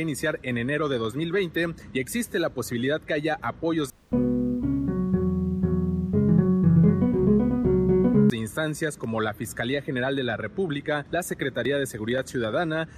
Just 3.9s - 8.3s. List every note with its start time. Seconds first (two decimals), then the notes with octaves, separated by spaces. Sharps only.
4.12 C#2 B2 B3
4.62 C#2 B2 C#4
4.88 F#3
5.13 E2 B2 F#3
5.62 E2 B2 F#3
6.13 F#2 C#3 G#3
6.29 E3
6.38 F#3
6.63 F#2 C#3 E3
6.76 E3
6.84 G#3
6.88 F#3
7.01 B3
7.13 B2 F#3
7.19 C#2
7.27 G#3
7.39 B3
7.51 B3
7.64 C#2 B2 F#3
7.89 F#3
8.04 B3
8.14 C#3 G#3